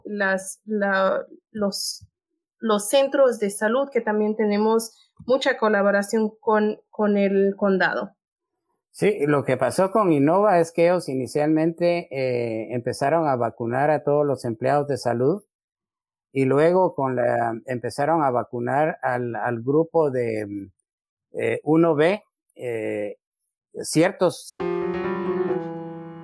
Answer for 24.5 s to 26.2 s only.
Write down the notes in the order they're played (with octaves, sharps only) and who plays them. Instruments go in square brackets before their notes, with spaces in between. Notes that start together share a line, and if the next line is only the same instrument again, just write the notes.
[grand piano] F3 [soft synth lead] G4
[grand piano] F#3
F#3
[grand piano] G3 [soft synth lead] F#4
[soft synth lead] F4
[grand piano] F3 [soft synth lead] F#4
[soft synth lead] F#4
[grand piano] E3 [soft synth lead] F#4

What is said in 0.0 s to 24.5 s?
las, los, los centros de salud que también tenemos mucha colaboración con, con el condado? Sí, lo que pasó con Innova es que ellos inicialmente eh, empezaron a vacunar a todos los empleados de salud y luego con la, empezaron a vacunar al, al grupo de eh, 1B, eh, ciertos,